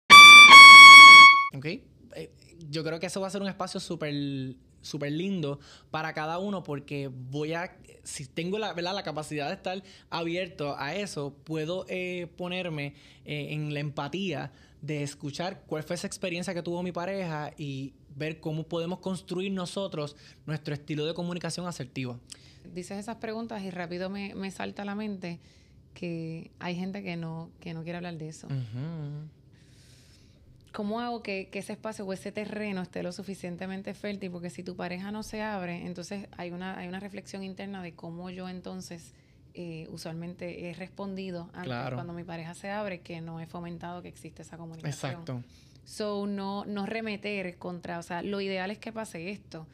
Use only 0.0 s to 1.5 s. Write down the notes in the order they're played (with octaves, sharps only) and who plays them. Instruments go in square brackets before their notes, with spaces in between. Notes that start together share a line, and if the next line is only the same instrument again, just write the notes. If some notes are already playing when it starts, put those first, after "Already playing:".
[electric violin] D6
C#6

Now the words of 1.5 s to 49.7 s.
¿Ok? Eh, yo creo que eso va a ser un espacio súper súper lindo para cada uno porque voy a, si tengo la, ¿verdad? la capacidad de estar abierto a eso, puedo eh, ponerme eh, en la empatía de escuchar cuál fue esa experiencia que tuvo mi pareja y ver cómo podemos construir nosotros nuestro estilo de comunicación asertivo. Dices esas preguntas y rápido me, me salta a la mente que hay gente que no, que no quiere hablar de eso. ¿Cómo hago que, ese espacio o ese terreno esté lo suficientemente fértil? Porque si tu pareja no se abre, entonces hay una, hay una reflexión interna de cómo yo entonces eh, usualmente he respondido cuando mi pareja se abre que no he fomentado que existe esa comunicación. Exacto. So, no, no remeter contra, o sea, lo ideal es que pase esto.